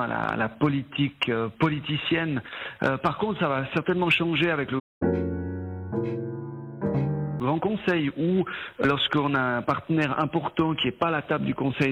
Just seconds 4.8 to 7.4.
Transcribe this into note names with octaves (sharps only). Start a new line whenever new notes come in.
F2 F3 A3 C#4 F#4 A#4
F#2
A2 C3 F3 A#3
C#3
D#2 D3 D#3 G3
C#3
D3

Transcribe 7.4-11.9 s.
Grand Conseil où, lorsqu'on a un partenaire important qui est pas à la table du Conseil